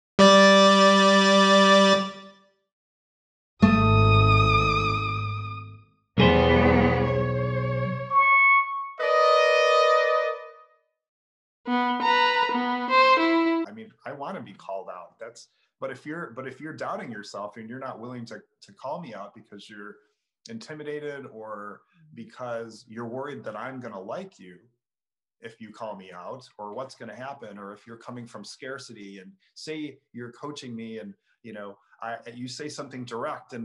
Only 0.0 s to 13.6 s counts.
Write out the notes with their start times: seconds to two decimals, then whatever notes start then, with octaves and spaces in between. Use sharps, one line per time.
0.19 G3 D5 A6
3.62 G#1 A3 D#6
6.18 B1 E2 G3 B3 G#4 C5
7.05 C#5
8.11 C#6
9.00 A#4 B4 D5 D#5
11.67 B3
12.02 B4 A#5
12.51 B3
12.90 C5
13.19 E4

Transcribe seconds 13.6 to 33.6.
I mean, I want to be called out. That's but if you're but if you're doubting yourself and you're not willing to to call me out because you're intimidated or mm-hmm. because you're worried that I'm going to like you if you call me out or what's going to happen or if you're coming from scarcity and say you're coaching me and you know I, you say something direct and